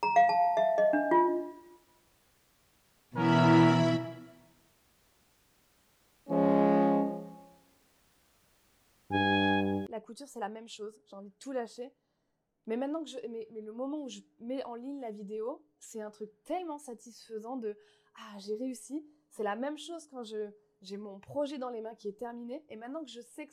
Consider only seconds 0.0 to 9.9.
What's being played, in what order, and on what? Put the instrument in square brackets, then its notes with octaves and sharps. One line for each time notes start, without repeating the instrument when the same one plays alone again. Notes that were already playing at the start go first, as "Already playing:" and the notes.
[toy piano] A#5
F5
A5
E5
D#5
D4
F4
[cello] B2 E3 [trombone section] B3 C#4 A#4 [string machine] E4 E5 B5
[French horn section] F3 G#3 C#4
[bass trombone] G2 [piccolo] G#5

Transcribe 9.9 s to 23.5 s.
La couture, c'est la même chose. J'ai envie de tout lâcher. Mais maintenant que je, mais, mais le moment où je mets en ligne la vidéo, c'est un truc tellement satisfaisant de ah j'ai réussi. C'est la même chose quand je j'ai mon projet dans les mains qui est terminé et maintenant que je sais que